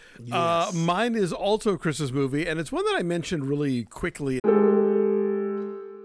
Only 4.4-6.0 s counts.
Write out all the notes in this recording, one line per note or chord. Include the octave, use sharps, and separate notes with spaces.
G#3 G4 A4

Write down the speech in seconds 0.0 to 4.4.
Uh, mine is also a Christmas movie, and it's one that I mentioned really quickly